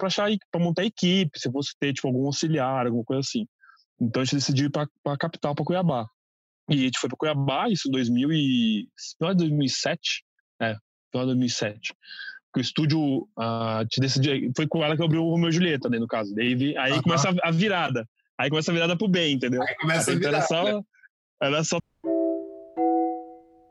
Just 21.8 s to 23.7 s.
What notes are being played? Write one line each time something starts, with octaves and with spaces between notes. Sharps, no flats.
E4 G4 C#5 E5
E4 B4 F#5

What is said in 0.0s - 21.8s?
pra achar, pra montar equipe, se fosse ter, tipo, algum auxiliar, alguma coisa assim. Então a gente decidiu ir pra, pra capital, pra Cuiabá. E a gente foi pra Cuiabá, isso em 2000 e... Final de 2007. É, final de 2007. Porque o estúdio, ah, te decidiu, foi com ela que abriu o Romeu e Julieta, né, no caso. Daí, aí Aham. começa a, a virada. Aí começa a virada pro bem, entendeu? Aí começa a Então virar. era só, né? era só